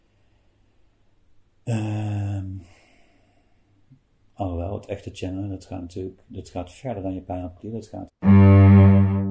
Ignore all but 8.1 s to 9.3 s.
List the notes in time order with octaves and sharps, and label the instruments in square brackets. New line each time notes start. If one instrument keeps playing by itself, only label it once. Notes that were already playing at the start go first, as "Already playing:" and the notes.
[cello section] G2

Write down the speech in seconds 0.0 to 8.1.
Um, alhoewel, het echte channelen, dat gaat natuurlijk, dat gaat verder dan je pineapple dat gaat